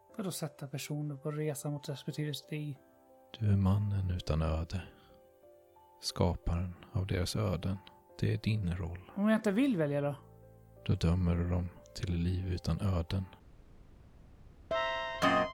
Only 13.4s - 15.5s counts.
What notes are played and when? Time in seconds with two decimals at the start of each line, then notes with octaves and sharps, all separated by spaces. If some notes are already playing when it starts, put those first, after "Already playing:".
14.71 C5 E5 A#5
15.22 F#2 A#2 C4 D#5 C6